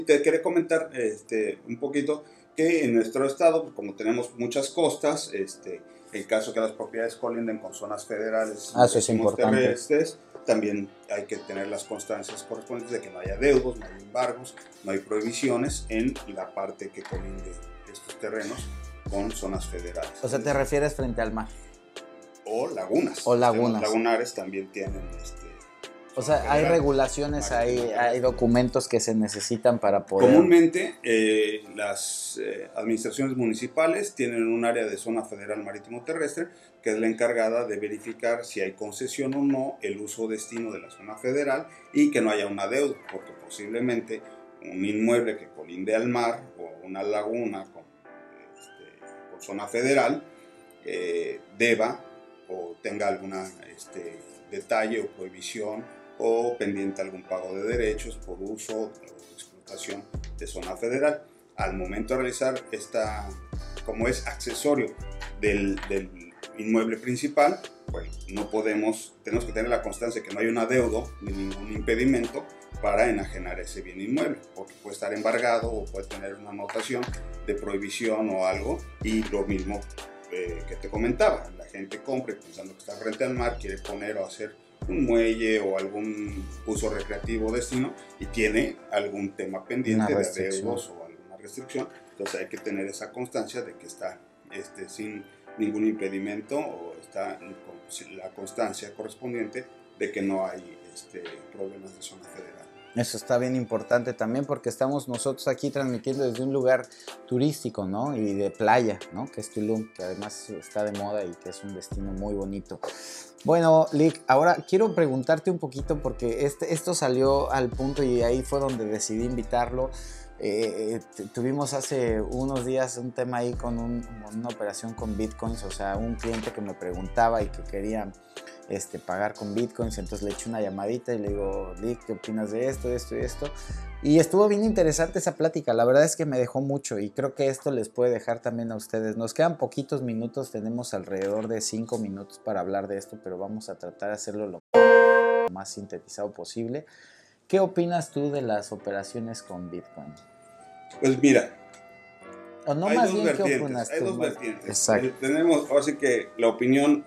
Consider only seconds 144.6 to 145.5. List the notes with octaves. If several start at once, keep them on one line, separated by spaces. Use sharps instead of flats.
A#3 C5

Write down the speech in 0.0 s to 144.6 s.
te quería comentar este, un poquito que en nuestro estado, como tenemos muchas costas, este, el caso que las propiedades colinden con zonas federales ah, eso es importante también hay que tener las constancias correspondientes de que no haya deudos, no hay embargos, no hay prohibiciones en la parte que colinde estos terrenos con zonas federales. O sea, te refieres frente al mar. O lagunas. O lagunas. Los lagunares también tienen este, o sea, hay regulaciones, hay, hay documentos que se necesitan para poder... Comúnmente eh, las eh, administraciones municipales tienen un área de zona federal marítimo terrestre que es la encargada de verificar si hay concesión o no el uso destino de la zona federal y que no haya una deuda, porque posiblemente un inmueble que colinde al mar o una laguna con, este, zona federal eh, deba o tenga algún este, detalle o prohibición o pendiente algún pago de derechos por uso o notación de zona federal. Al momento de realizar esta, como es accesorio del, del inmueble principal, pues no podemos, tenemos que tener la constancia de que no hay un adeudo ni ningún impedimento para enajenar ese bien inmueble, porque puede estar embargado o puede tener una anotación de prohibición o algo, y lo mismo eh, que te comentaba, la gente compra pensando que está frente al mar, quiere poner o hacer un muelle o algún uso recreativo destino y tiene algún tema pendiente de adeudos o alguna restricción, entonces hay que tener esa constancia de que está este, sin ningún impedimento o está la constancia correspondiente de que no hay este, problemas de zona federal. Eso está bien importante también porque estamos nosotros aquí transmitiendo desde un lugar turístico, ¿no? Y de playa, ¿no? Que es Tulum, que además está de moda y que es un destino muy bonito. Bueno, Lick, ahora quiero preguntarte un poquito porque este, esto salió al punto y ahí fue donde decidí invitarlo. Eh, tuvimos hace unos días un tema ahí con una operación con bitcoins, o sea, un cliente que me preguntaba y que quería este, pagar con bitcoins, entonces le eché una llamadita y le digo, ¿qué opinas de esto, de esto y esto? Y estuvo bien interesante esa plática, la verdad es que me dejó mucho y creo que esto les puede dejar también a ustedes. Nos quedan poquitos minutos, tenemos alrededor de cinco minutos para hablar de esto, pero vamos a tratar de hacerlo lo